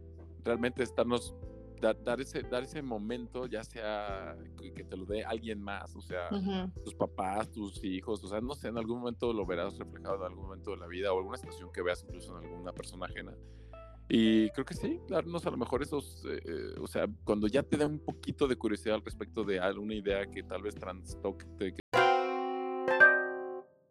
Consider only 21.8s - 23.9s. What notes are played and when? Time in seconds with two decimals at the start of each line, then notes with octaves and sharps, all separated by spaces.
21.94 C4 F#4 B4 F5 G5
22.88 C5 A5
23.00 D5 D#5 G6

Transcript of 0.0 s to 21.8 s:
realmente estarnos, da, dar, ese, dar ese momento, ya sea que te lo dé alguien más, o sea, uh -huh. tus papás, tus hijos, o sea, no sé, en algún momento lo verás reflejado en algún momento de la vida o alguna situación que veas incluso en alguna persona ajena y creo que sí, darnos a lo mejor esos, eh, o sea, cuando ya te da un poquito de curiosidad al respecto de alguna idea que tal vez trastoque, que